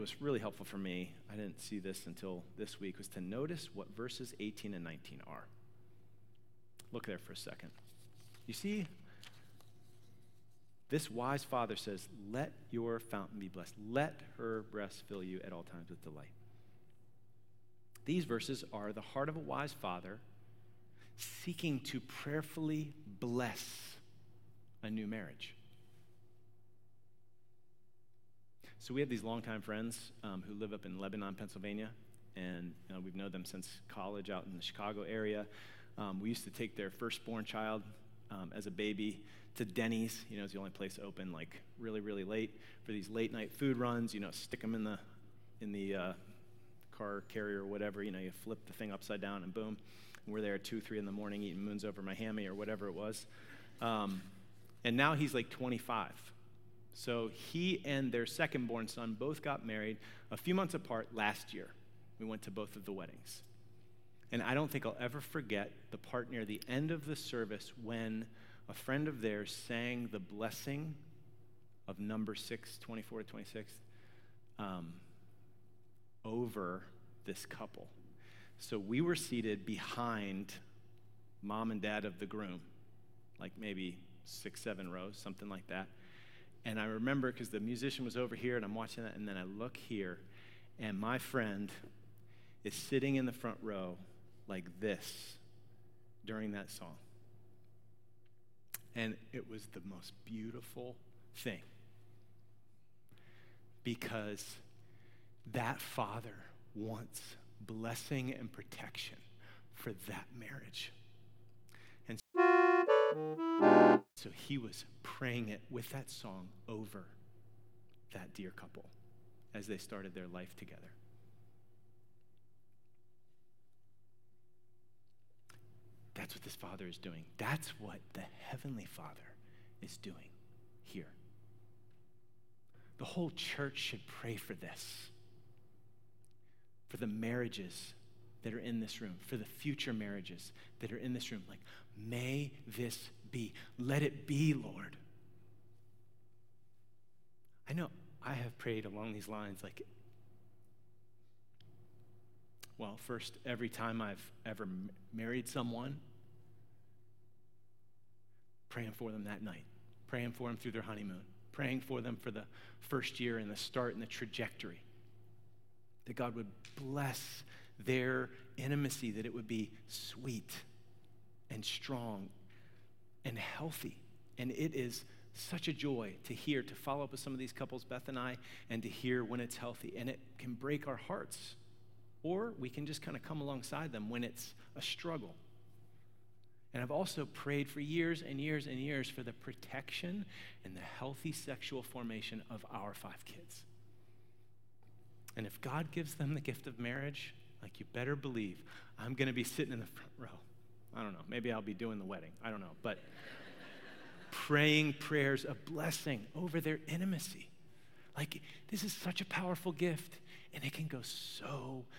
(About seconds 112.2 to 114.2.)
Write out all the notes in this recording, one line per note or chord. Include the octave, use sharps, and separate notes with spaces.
F4 F#4
A4 B4 C#5 D5
D#3
E4
B2 G#3 D4 D#4 F4 G4